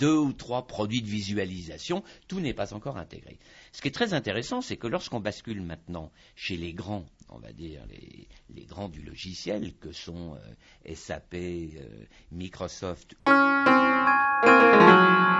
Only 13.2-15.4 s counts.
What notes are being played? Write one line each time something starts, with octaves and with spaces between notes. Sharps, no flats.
C#4 G#5 C#6 F6
C4 G#5 C#6 F6
G#5 C#6 F6 G#6 D#7
A#3
C4 G#5 C#6 F6 G#6 D#7
A#3
G#3
F3
F#3 C#6 F6 G#6 D#7 F#7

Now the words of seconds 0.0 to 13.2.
deux ou trois produits de visualisation, tout n'est pas encore intégré. Ce qui est très intéressant, c'est que lorsqu'on bascule maintenant chez les grands, on va dire les, grands du logiciel, que sont SAP, Microsoft